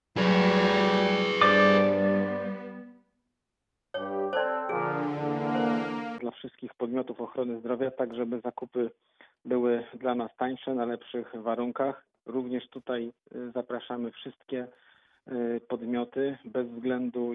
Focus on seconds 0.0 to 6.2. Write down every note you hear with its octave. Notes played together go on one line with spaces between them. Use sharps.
F#3 G3 A3 G#4 B4
G2 G3 B3 C5 D5 D6
G2 G4 C#5
C4 A4 C5 D5
A#2 D3 F3 G#4
E2 D3 A#3
C5